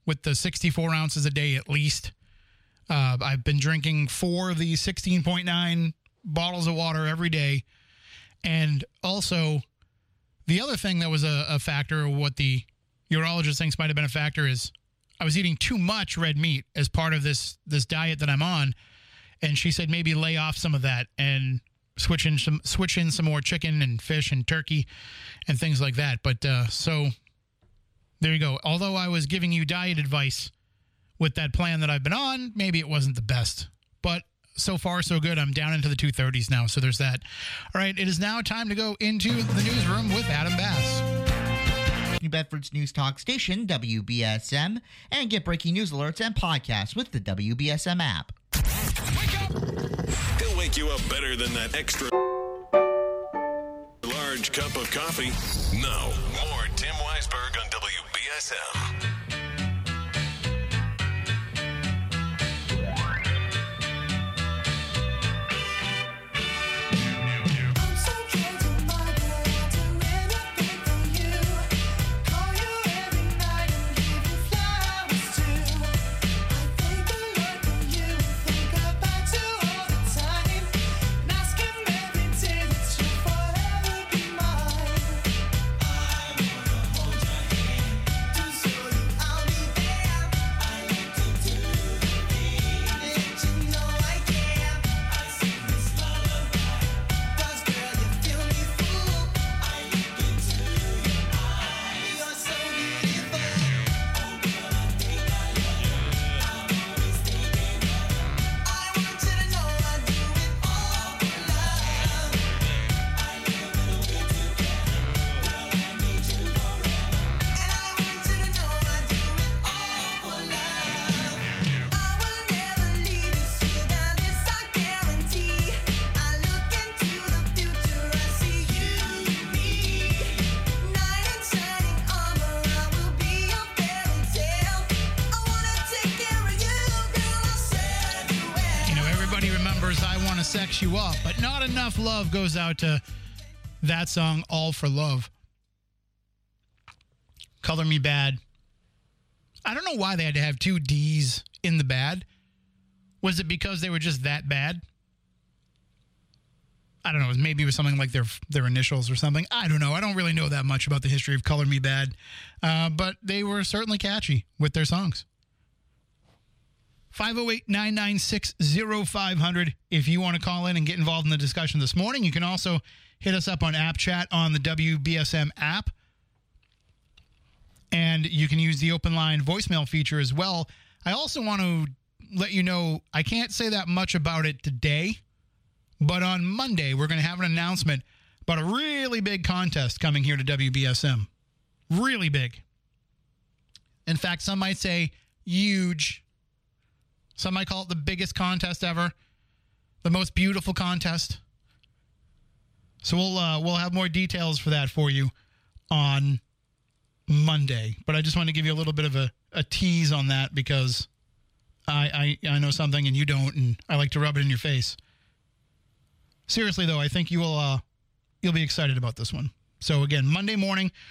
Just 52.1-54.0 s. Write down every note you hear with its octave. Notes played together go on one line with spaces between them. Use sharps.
F#4 A4 C5
F#4 A4 D5
D4 A4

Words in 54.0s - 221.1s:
large cup of coffee. Now, more Tim Weisberg on WBSM. Sex You Up, but not enough love goes out to that song, All for Love. Color Me Badd. I don't know why they had to have two D's in the bad. Was it because they were just that bad? I don't know. Maybe it was something like their their initials or something. I don't know. I don't really know that much about the history of Color Me Badd, uh, but they were certainly catchy with their songs. 508 996 0500. If you want to call in and get involved in the discussion this morning, you can also hit us up on App Chat on the WBSM app. And you can use the open line voicemail feature as well. I also want to let you know I can't say that much about it today, but on Monday, we're going to have an announcement about a really big contest coming here to WBSM. Really big. In fact, some might say huge. Some might call it the biggest contest ever, the most beautiful contest. So we'll uh, we'll have more details for that for you on Monday. But I just want to give you a little bit of a, a tease on that because I, I I know something and you don't, and I like to rub it in your face. Seriously though, I think you will uh, you'll be excited about this one. So again, Monday morning,